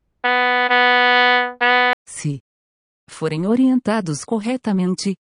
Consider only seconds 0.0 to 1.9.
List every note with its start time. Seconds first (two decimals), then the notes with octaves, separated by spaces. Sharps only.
0.24 B3
0.70 B3
1.61 B3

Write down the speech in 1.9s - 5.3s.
se forem orientados corretamente,